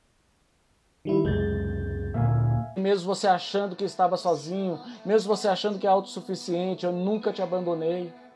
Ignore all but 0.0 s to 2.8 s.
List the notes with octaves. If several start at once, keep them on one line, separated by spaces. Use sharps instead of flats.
D#3 G3 E4
C#2 F#2 C3 G#3 G6 A6
D2 A#2 A#3 E5 F5 G#5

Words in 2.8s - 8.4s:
mesmo você achando que estava sozinho, mesmo você achando que é autossuficiente, eu nunca te abandonei.